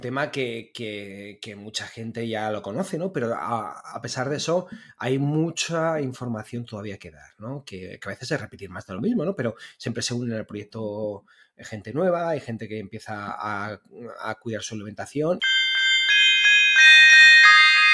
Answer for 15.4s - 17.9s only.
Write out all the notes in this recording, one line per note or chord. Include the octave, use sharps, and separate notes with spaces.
G6 C7 G7
G6 C7 G7
G#6 D#7 G7
G#6 D#7 G7
G6 A#6 D#7
G6 A#6 D#7
D#6 G#6 C7
D#6 G#6 C7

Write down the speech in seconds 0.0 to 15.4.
tema que, mucha gente ya lo conoce, ¿no? Pero a, pesar de eso, hay mucha información todavía que dar, ¿no? Que, a veces es repetir más de lo mismo, ¿no? Pero siempre se une el proyecto gente nueva, hay gente que empieza a, a, cuidar su alimentación